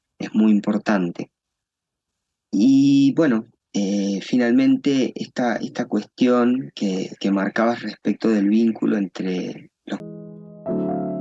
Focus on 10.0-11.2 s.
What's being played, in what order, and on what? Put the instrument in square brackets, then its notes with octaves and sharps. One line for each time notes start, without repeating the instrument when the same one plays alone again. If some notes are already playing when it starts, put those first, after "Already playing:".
Already playing: [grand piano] E3 G#3 D#5
D3 F#3 A3 C4 E4 E5
F5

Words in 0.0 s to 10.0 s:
es muy importante. Y bueno, eh, finalmente esta, esta cuestión que, que marcabas respecto del vínculo entre los